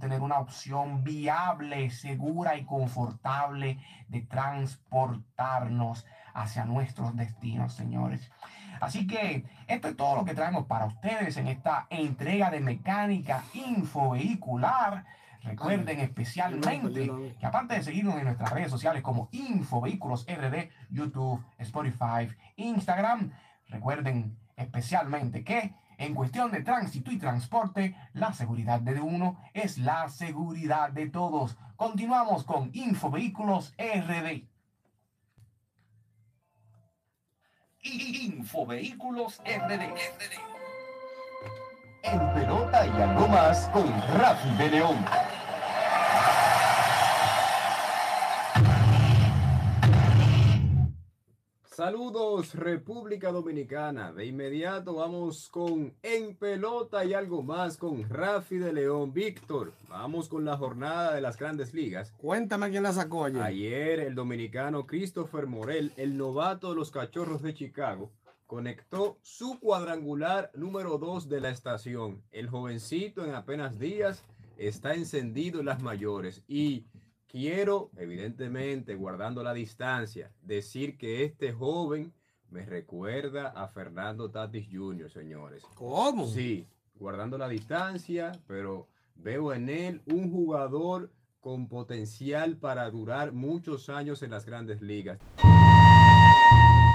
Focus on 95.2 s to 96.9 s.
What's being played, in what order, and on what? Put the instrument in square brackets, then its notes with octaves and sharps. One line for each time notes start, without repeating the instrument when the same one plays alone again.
[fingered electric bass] F#2 A2 E3 [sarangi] A#5
[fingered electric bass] E2 A#2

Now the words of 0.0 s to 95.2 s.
tener una opción viable, segura y confortable de transportarnos hacia nuestros destinos, señores. Así que esto es todo lo que traemos para ustedes en esta entrega de mecánica infovehicular. Recuerden especialmente que aparte de seguirnos en nuestras redes sociales como Infovehículos RD, YouTube, Spotify, Instagram, recuerden especialmente que en cuestión de tránsito y transporte, la seguridad de uno es la seguridad de todos. Continuamos con Infovehículos RD. Infovehículos RD. En pelota y algo más con Rafi de León. Saludos República Dominicana. De inmediato vamos con En Pelota y algo más con Rafi de León. Víctor, vamos con la jornada de las grandes ligas. Cuéntame quién la sacó ayer. Ayer el dominicano Christopher Morel, el novato de los Cachorros de Chicago, conectó su cuadrangular número 2 de la estación. El jovencito en apenas días está encendido en las mayores y quiero, evidentemente, guardando la distancia, decir que este joven me recuerda a Fernando Tatis Jr., señores. ¿Cómo? Sí, guardando la distancia, pero veo en él un jugador con potencial para durar muchos años en las grandes ligas.